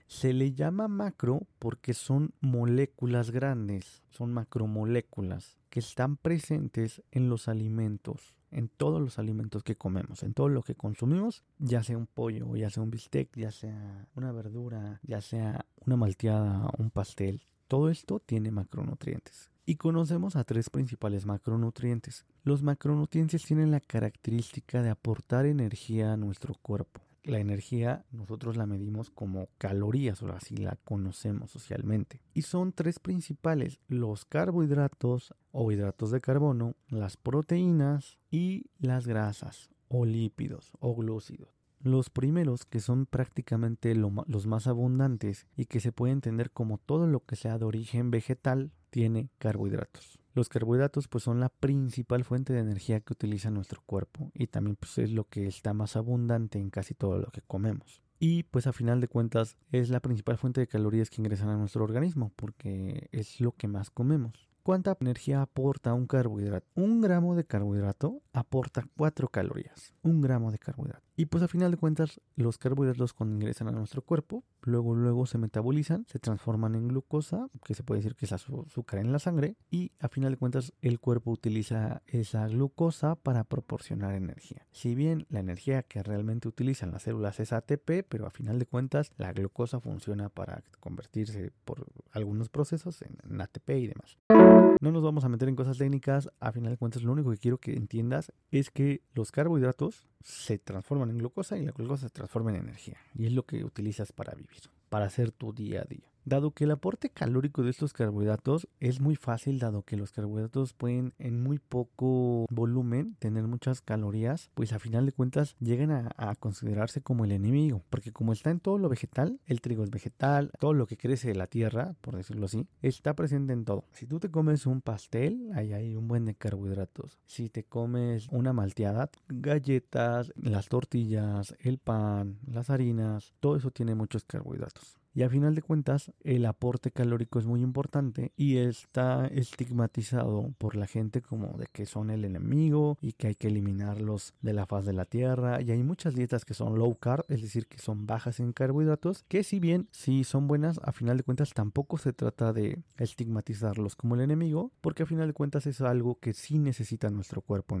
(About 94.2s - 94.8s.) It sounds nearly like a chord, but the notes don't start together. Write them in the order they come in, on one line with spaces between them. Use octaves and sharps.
A3 E4 F#3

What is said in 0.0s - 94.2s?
Se le llama macro porque son moléculas grandes, son macromoléculas que están presentes en los alimentos, en todos los alimentos que comemos, en todo lo que consumimos, ya sea un pollo, ya sea un bistec, ya sea una verdura, ya sea una malteada, un pastel. Todo esto tiene macronutrientes. Y conocemos a tres principales macronutrientes. Los macronutrientes tienen la característica de aportar energía a nuestro cuerpo la energía nosotros la medimos como calorías, o así la conocemos socialmente. Y son tres principales, los carbohidratos o hidratos de carbono, las proteínas y las grasas o lípidos o glúcidos. Los primeros, que son prácticamente los más abundantes y que se puede entender como todo lo que sea de origen vegetal, tiene carbohidratos. Los carbohidratos pues son la principal fuente de energía que utiliza nuestro cuerpo y también pues es lo que está más abundante en casi todo lo que comemos. Y pues a final de cuentas es la principal fuente de calorías que ingresan a nuestro organismo porque es lo que más comemos. ¿Cuánta energía aporta un carbohidrato? Un gramo de carbohidrato aporta 4 calorías. Un gramo de carbohidrato. Y pues a final de cuentas, los carbohidratos cuando ingresan a nuestro cuerpo, luego luego se metabolizan, se transforman en glucosa, que se puede decir que es azúcar en la sangre, y a final de cuentas el cuerpo utiliza esa glucosa para proporcionar energía. Si bien la energía que realmente utilizan las células es ATP, pero a final de cuentas la glucosa funciona para convertirse por algunos procesos en, ATP y demás.